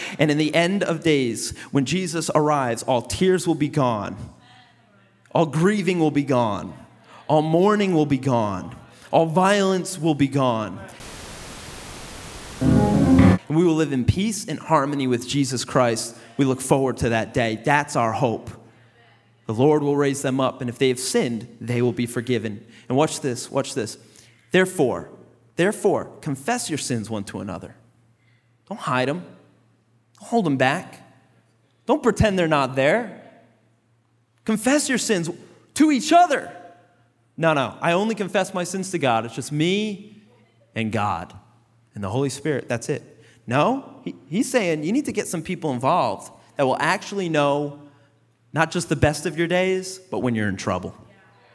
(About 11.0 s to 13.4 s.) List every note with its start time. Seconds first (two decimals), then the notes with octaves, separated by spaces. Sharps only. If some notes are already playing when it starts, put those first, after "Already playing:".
12.61 A1 D#2 C3
12.77 G#3
12.89 E2 C#3
13.02 F2 C4
13.18 G2 F3 F#3